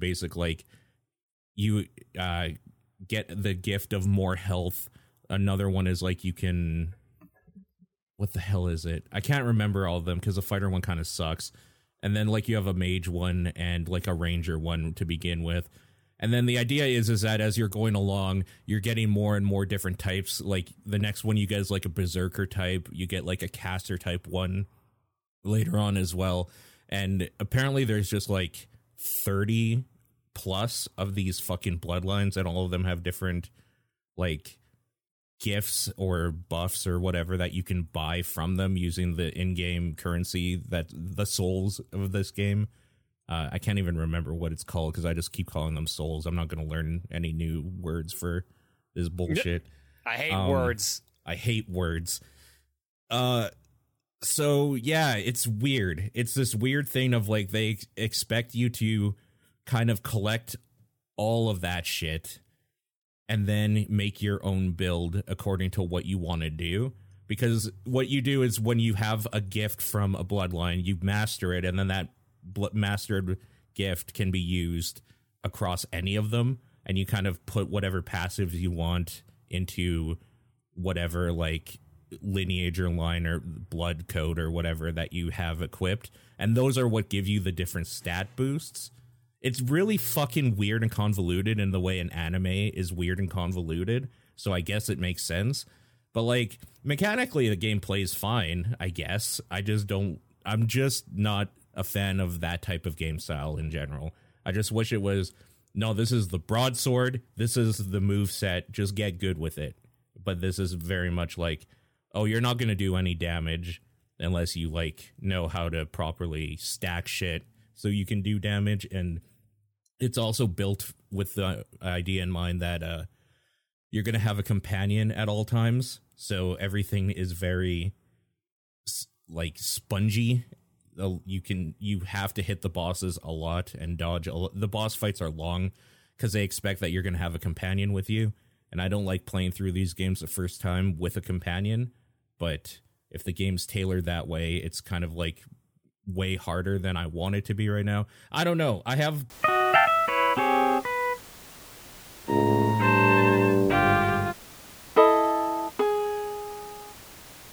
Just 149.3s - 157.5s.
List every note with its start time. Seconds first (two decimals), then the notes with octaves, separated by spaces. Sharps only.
149.44 F#4 D#5
149.74 E5 F5 G5 A5
149.87 E5
150.08 E4 B4 C#5
150.37 C4 G4 G#4 C#5
150.85 B4
152.29 C#2 A2 A#5
152.79 G2 C5 A5
153.70 G1 G#2 F4 G4
154.96 E4 A4 D#5
155.79 G#4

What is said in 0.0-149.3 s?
basic like you uh get the gift of more health. Another one is like you can what the hell is it? I can't remember all of them because the fighter one kind of sucks. And then like you have a mage one and like a ranger one to begin with. And then the idea is is that as you're going along you're getting more and more different types. Like the next one you get is like a berserker type. You get like a caster type one later on as well. And apparently there's just like 30 plus of these fucking bloodlines and all of them have different like gifts or buffs or whatever that you can buy from them using the in-game currency that the souls of this game uh, i can't even remember what it's called because i just keep calling them souls i'm not going to learn any new words for this bullshit I hate Um, words. I hate words. Uh so yeah, it's weird. It's this weird thing of like they expect you to kind of collect all of that shit and then make your own build according to what you want to do. Because what you do is when you have a gift from a bloodline, you master it and then that mastered gift can be used across any of them and you kind of put whatever passives you want into whatever like lineage or line or blood code or whatever that you have equipped and those are what give you the different stat boosts it's really fucking weird and convoluted in the way an anime is weird and convoluted. So I guess it makes sense. But like mechanically, the game plays fine. I guess I just don't. I'm just not a fan of that type of game style in general. I just wish it was no. This is the broadsword. This is the move set. Just get good with it. But this is very much like, oh, you're not going to do any damage unless you like know how to properly stack shit so you can do damage and it's also built with the idea in mind that uh you're going to have a companion at all times. So everything is very like spongy. You can you have to hit the bosses a lot and dodge a lo- the boss fights are long because they expect that you're going to have a companion with you. And i don't like playing through these games the first time with a companion but if the game's tailored that way it's kind of like way harder than i want it to be right now i don't know i have